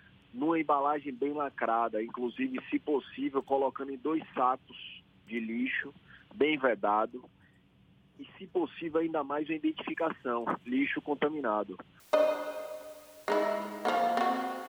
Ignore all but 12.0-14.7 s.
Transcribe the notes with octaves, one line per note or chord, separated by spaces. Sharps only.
D4 C5 D#5
G#3 D#4 E4
F3 A#3 B3
C4 F#4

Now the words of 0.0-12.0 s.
numa embalagem bem lacrada, inclusive, se possível, colocando em dois sacos de lixo, bem vedado, e, se possível, ainda mais a identificação, lixo contaminado.